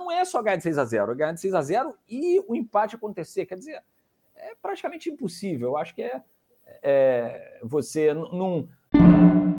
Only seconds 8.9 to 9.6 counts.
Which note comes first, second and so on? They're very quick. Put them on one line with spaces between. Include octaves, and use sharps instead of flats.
D4 F3 G#3 F#3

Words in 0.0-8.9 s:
não é só ganhar de 6 a 0 é ganhar de 6 a 0 e o empate acontecer. Quer dizer, é praticamente impossível. Eu acho que é, é você, num,